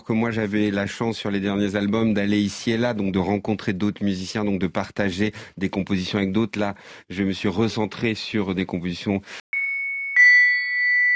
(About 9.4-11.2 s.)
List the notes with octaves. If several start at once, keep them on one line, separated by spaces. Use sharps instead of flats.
C#7
B6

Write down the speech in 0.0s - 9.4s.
que moi j'avais la chance sur les derniers albums d'aller ici et là, donc de rencontrer d'autres musiciens, donc de partager des compositions avec d'autres. Là, je me suis recentré sur des compositions